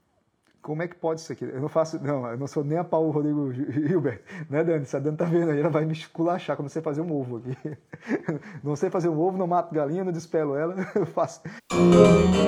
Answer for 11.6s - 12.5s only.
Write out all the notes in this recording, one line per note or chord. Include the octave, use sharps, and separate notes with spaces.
A#1 F2 G#5 C#6 D6
G#2 C3 G#3 G#4
E2 G3 G#4 G5
F#3
D#3 G3 A3 C#4